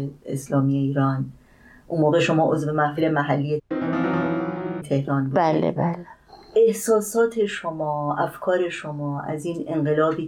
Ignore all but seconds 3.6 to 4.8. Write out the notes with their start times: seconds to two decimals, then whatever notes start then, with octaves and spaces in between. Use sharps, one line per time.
3.71 D#3 C4
3.81 E3
3.88 F3 C4
4.04 E3 F#3
4.13 F3
4.22 E3
4.40 F#3
4.57 F#3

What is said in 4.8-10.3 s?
تهران بود بله بله. احساسات شما افکار شما از این انقلابی